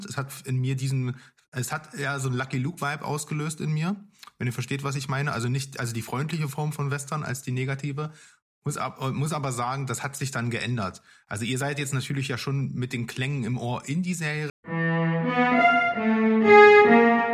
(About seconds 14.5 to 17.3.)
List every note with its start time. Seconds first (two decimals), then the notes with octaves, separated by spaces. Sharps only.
14.69 E3
15.28 B3
15.60 F5
15.98 A3
16.47 G#4
16.87 A#3